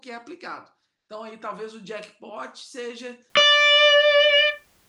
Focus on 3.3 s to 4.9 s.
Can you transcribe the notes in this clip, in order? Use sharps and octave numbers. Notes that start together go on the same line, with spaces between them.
D5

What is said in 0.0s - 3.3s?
que é aplicado. Então aí talvez o jackpot seja